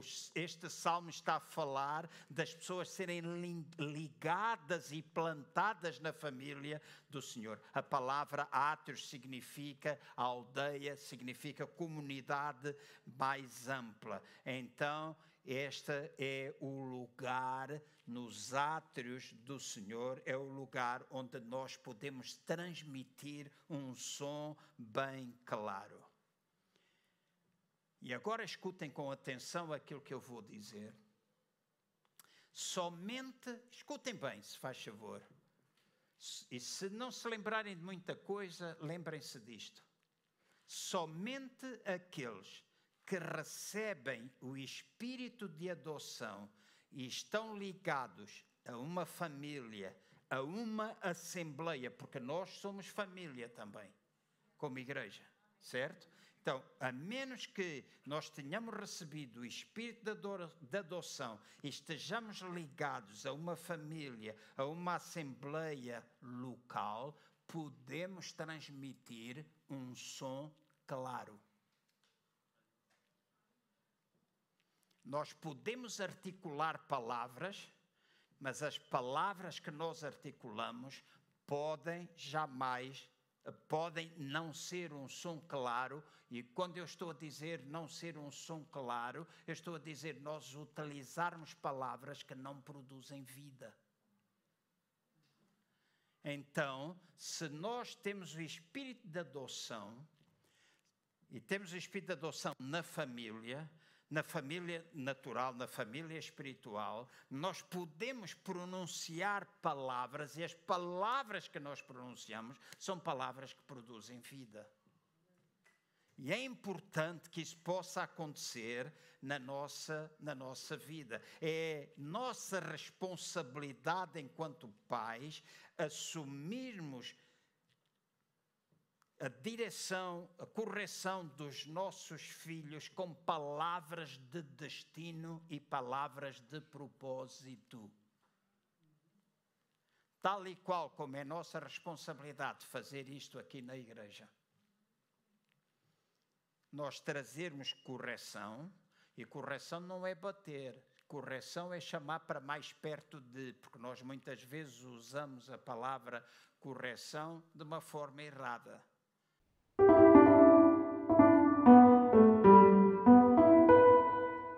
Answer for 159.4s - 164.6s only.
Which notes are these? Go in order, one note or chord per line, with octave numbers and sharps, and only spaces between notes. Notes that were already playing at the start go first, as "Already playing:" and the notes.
G4
E4
G4
D4
E4
E4
D4
B3
A3
G3
B3
E4
B4